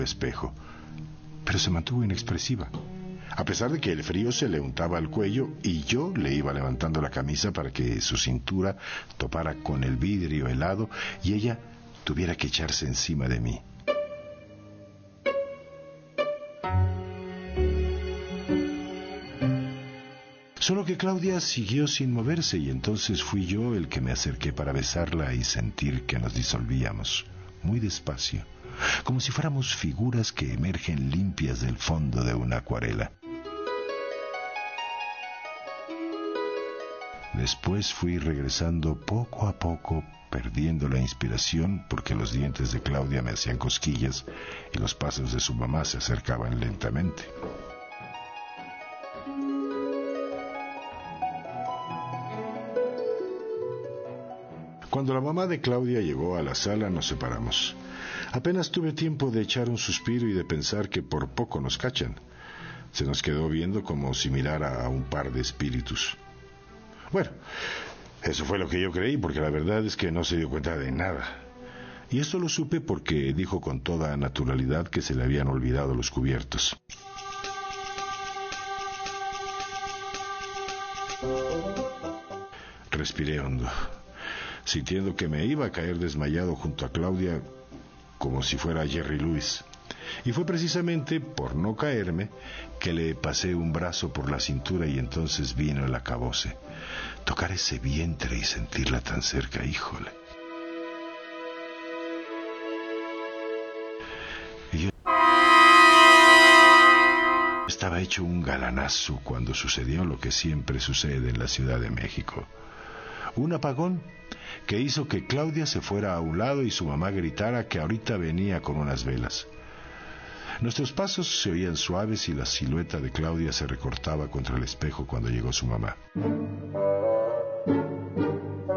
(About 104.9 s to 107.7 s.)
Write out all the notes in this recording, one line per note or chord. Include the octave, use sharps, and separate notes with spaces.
C4 E4 F4 B5 C6 D#6